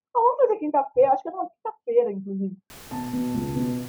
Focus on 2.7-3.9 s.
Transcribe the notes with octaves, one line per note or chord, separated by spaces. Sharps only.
B2 A5
B2
C#2
B2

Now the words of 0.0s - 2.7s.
Oh, vamos fazer quinta-feira, acho que era uma quinta-feira, inclusive.